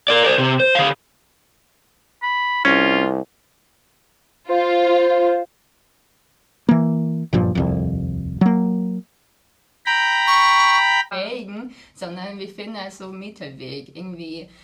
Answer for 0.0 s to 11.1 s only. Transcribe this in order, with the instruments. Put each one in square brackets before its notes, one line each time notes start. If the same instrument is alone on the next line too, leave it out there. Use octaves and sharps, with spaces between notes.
[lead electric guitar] A#4 D5
C5 D5
C3
C5
D3 F5
[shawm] B5
[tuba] C2 [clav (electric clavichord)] C#4 [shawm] F4
[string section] F4 [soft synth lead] C5
[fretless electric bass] E3 A#3
F#1 G2 A#2 F3
D#1 C2 F2
F#3 A#3
[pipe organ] G5 A#5 B5
[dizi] C#6